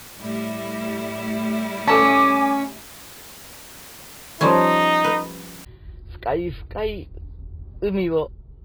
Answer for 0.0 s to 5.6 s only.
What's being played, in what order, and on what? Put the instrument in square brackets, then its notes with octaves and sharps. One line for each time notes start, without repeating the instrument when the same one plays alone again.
[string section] A2 G3 E4
[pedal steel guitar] C#4 [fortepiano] A4 A5 [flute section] G#5 D6
[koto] F3 G3 C#4 [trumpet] D#4
[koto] B4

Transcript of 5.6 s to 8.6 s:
深い深い海を